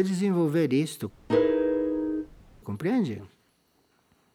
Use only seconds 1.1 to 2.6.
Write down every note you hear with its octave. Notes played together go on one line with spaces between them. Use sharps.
D#4 E4 G#4 A#4 B4